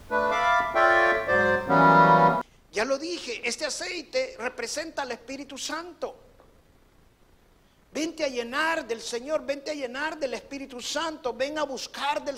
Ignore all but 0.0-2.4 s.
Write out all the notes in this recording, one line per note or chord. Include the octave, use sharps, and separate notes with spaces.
A3 D4 B4
E5 F5 A5 B5 D6
F4 A4 C#5 D5 E5 G5
G#2 F#3 C5 D5
E3 F#3 G3 A#3 B3 C#4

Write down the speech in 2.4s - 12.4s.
Ya lo dije, este aceite representa al Espíritu Santo. Vente a llenar del Señor, vente a llenar del Espíritu Santo, ven a buscar del